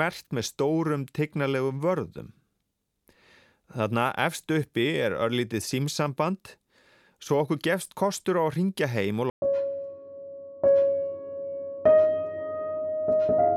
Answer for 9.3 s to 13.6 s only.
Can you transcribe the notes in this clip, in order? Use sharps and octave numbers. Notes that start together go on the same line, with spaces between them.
C#5
C#5
D#5
D#5
D#5
F5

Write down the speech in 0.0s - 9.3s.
mert með stórum tignalegum vörðum. Þarna efst uppi er örlítið símsamband svo okkur gefst kostur á að ringja heim og